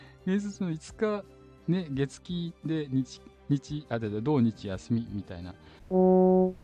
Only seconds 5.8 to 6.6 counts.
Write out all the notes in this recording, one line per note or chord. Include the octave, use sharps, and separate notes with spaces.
F#3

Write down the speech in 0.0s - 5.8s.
平日の5日、ね、月金で日、日、あ、だだ、土日休みみたいな